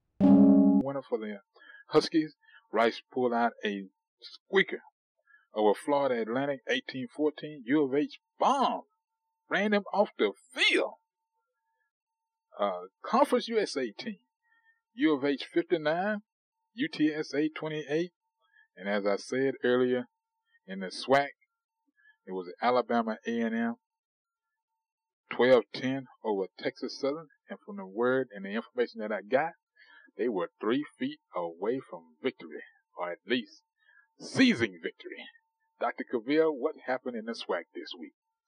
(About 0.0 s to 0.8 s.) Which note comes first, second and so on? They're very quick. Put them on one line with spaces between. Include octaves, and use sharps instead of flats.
G3 C#4 G#3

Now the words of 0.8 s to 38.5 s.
winner for the Huskies. Rice pulled out a squeaker over Florida Atlantic 1814. U of H bombed, ran them off the field. Uh, Conference USA team. U of H 59, UTSA 28, and as I said earlier in the SWAC, it was Alabama A&M 12-10 over Texas Southern. And from the word and the information that I got, they were three feet away from victory, or at least seizing victory. Dr. Caville, what happened in the SWAC this week?